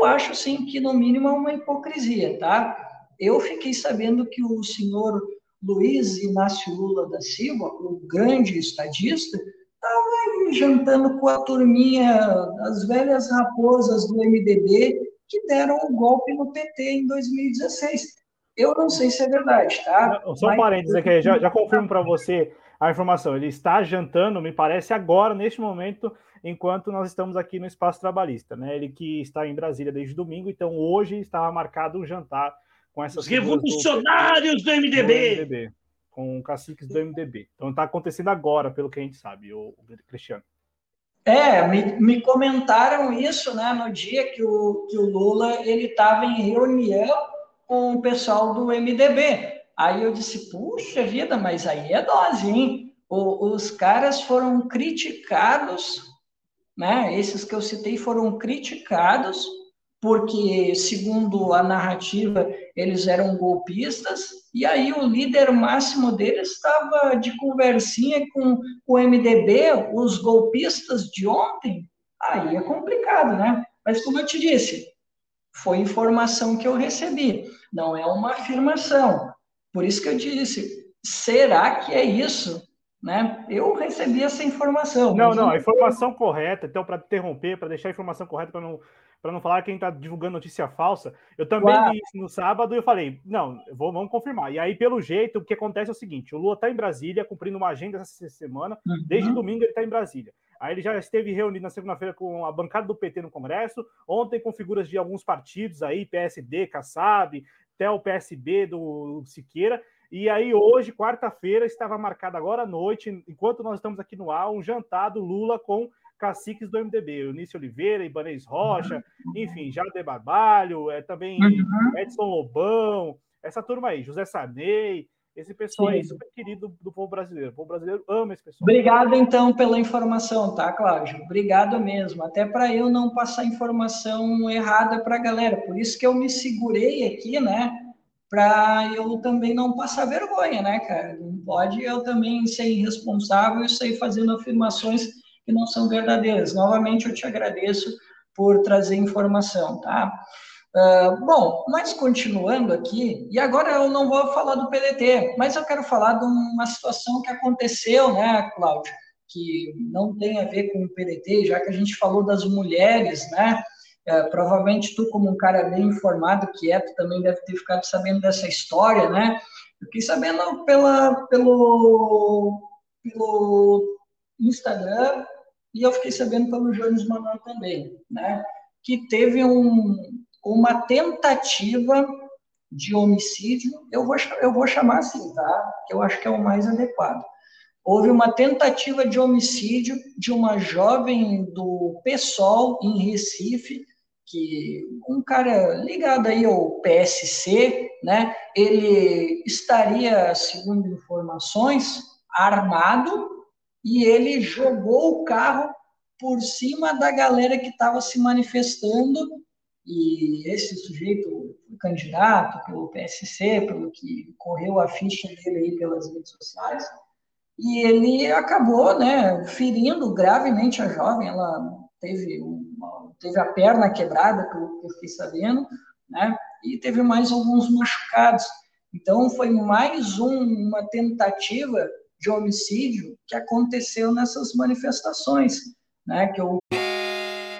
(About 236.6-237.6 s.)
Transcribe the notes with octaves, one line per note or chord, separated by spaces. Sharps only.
G#3 F#4 F5